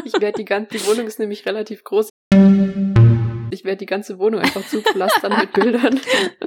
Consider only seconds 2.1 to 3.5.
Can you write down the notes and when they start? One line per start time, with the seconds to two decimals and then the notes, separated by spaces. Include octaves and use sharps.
2.32 G3
2.96 A#2